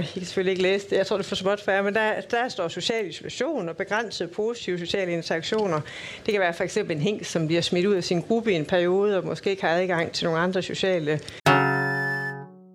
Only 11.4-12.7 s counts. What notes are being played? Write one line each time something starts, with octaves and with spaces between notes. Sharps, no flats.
C#3 F#3 A6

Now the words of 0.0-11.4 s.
I kan selvfølgelig ikke læse det, jeg tror det er for småt for jer, men der, der står social isolation og begrænsede positive sociale interaktioner. Det kan være for eksempel en hink, som bliver smidt ud af sin gruppe i en periode, og måske ikke har adgang til nogle andre sociale